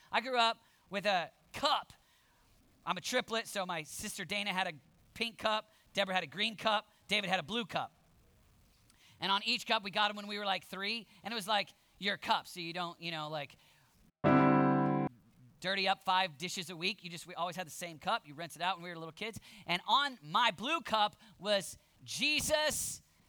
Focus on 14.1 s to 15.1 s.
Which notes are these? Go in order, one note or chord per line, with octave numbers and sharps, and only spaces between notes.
D3 G3 C4 E4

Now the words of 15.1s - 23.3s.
dirty up five dishes a week. You just, we always had the same cup. You rinse it out when we were little kids. And on my blue cup was Jesus.